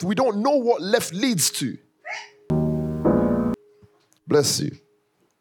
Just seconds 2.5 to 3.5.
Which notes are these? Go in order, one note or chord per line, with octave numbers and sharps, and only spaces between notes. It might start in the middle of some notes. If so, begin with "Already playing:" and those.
Already playing: D#2 D#3 F#3
A#1 A#2 F3 G#3 B3